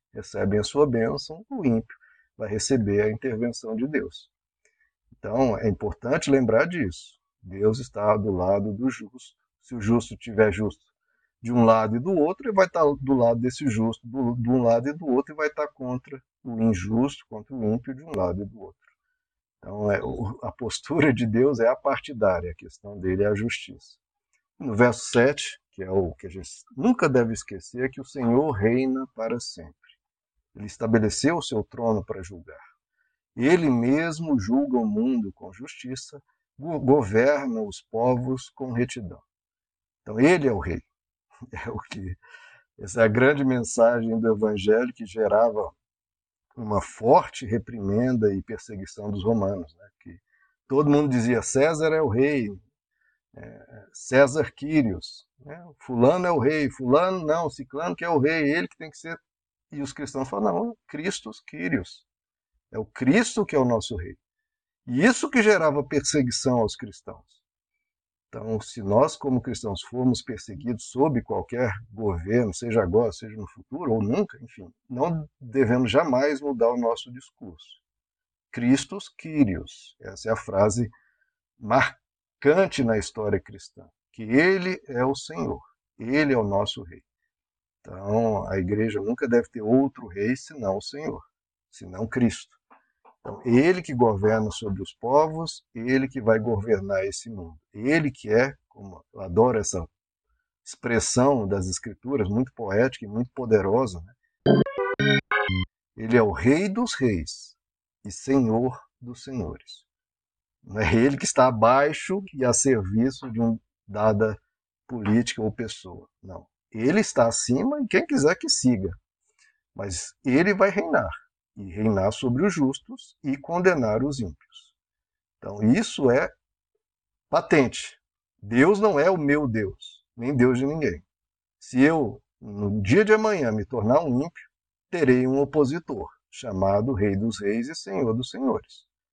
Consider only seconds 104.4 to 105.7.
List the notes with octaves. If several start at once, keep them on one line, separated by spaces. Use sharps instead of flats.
C#3 F#3 G#3 A3 F4 G6
C#5
G4 B4
C#3 G#3 F#5 G5 A#6
G#4 C5 C#5 F#5
F#2 C6